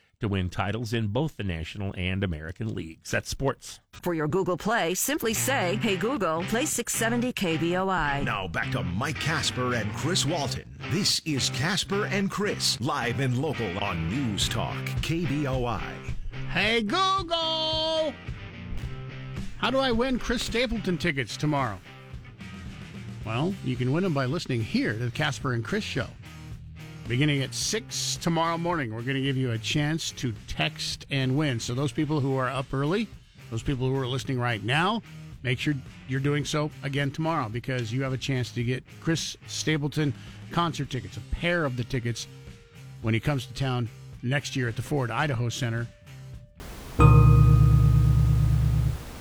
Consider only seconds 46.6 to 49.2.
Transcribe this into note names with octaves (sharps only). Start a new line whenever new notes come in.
C2 A#2 D3 D#3 D#6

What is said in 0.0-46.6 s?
to win titles in both the National and American leagues. That's sports. For your Google Play, simply say, Hey Google, play 670 KBOI. Now back to Mike Casper and Chris Walton. This is Casper and Chris, live and local on News Talk, KBOI. Hey Google! How do I win Chris Stapleton tickets tomorrow? Well, you can win them by listening here to the Casper and Chris show. Beginning at 6 tomorrow morning, we're going to give you a chance to text and win. So, those people who are up early, those people who are listening right now, make sure you're doing so again tomorrow because you have a chance to get Chris Stapleton concert tickets, a pair of the tickets when he comes to town next year at the Ford Idaho Center.